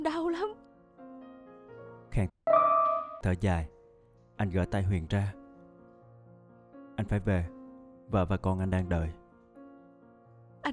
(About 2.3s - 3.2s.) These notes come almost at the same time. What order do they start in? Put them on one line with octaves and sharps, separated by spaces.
E5 D#5 D6 D#6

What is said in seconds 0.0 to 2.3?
đau lắm. Khang